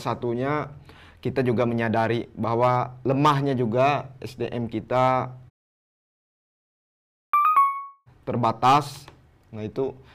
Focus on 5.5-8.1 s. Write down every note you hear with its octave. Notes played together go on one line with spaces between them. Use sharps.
D6
D#6
C#6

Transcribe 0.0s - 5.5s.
satunya kita juga menyadari bahwa lemahnya juga SDM kita